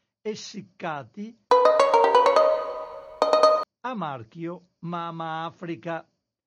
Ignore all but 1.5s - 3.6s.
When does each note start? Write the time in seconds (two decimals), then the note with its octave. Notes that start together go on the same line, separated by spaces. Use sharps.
1.51 B4
1.65 D#5
1.79 C#5
1.94 A#4
2.04 G4
2.15 B4
2.26 C#5
2.36 D#5
3.22 D#5
3.33 D#5
3.43 D#5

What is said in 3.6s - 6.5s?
a marchio Mama Africa.